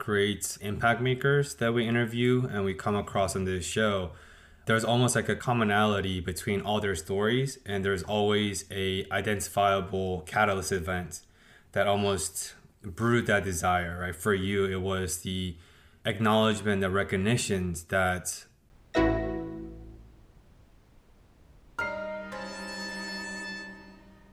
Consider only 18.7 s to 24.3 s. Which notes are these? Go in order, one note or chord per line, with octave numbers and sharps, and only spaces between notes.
A1 E4 F#4 B4 E5 A#6
G3 D#4 A#4 D#5 F6 C7
C#4 E4 C5 A5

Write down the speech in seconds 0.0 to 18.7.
great impact makers that we interview and we come across on this show there's almost like a commonality between all their stories and there's always a identifiable catalyst event that almost brewed that desire right? For you it was the acknowledgement the recognitions that